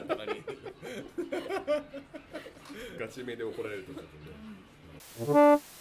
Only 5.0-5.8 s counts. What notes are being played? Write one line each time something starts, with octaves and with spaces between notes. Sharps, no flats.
A#2
D3
D4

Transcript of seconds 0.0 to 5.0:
に。ガチめで怒られるとちょっとね、うん、